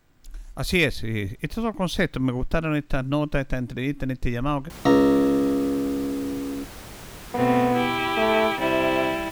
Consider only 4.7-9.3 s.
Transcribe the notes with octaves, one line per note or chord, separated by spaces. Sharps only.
C#2 A#5
B2 A3 B3 C4
E4 G4
A3
C3 G3 E4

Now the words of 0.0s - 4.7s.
Así es, estos son conceptos, me gustaron estas notas, esta entrevista, en este llamado que